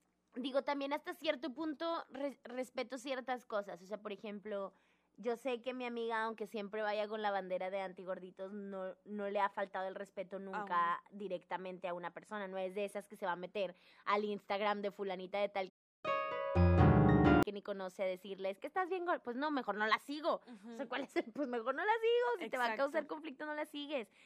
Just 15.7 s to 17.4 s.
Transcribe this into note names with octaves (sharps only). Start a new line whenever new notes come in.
C#5 D#5
B4
F2 D#7
D2 B2 D#3 G3 G#3
A#6
D#1 G3 B3 D4 F4 F5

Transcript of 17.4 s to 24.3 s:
que ni conoce a decirle, es que estás bien. Pues no, mejor no la sigo. O sea, ¿cuál es el? Pues mejor no la sigo. Si te va a causar conflicto, no la sigues.